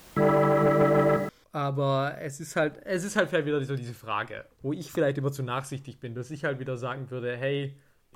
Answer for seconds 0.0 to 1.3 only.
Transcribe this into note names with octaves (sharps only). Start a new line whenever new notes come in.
D3 G3 E4